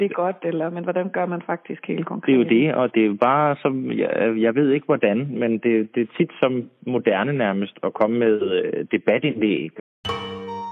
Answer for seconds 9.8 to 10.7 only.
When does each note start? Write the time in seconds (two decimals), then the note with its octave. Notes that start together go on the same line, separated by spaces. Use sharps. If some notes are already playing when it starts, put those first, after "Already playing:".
10.05 G2 A#4 C#6 F#7
10.47 A#5